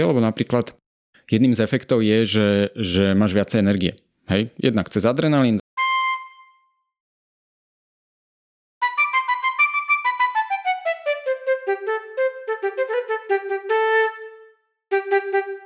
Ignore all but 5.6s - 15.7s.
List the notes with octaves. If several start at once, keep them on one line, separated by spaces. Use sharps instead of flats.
C6
B5
D6
C6
B5
C6
D6
D6
D6
B5
B5
A5
G5
F#5
E5
D5
C5
C5
G4
A4
C5
A4
G4
C5
A4
B4
A4
G4
G4
A4
G4
G4
G4